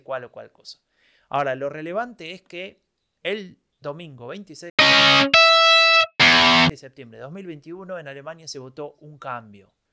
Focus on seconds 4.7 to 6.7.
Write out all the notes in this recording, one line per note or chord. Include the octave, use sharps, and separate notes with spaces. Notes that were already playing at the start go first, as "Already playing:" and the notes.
C#4 D#5
E5
E2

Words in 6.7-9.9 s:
de septiembre de 2021 en Alemania se votó un cambio.